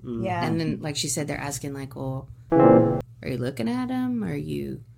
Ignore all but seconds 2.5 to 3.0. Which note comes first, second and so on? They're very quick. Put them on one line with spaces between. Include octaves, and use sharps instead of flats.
E3 C#3 C4 A#2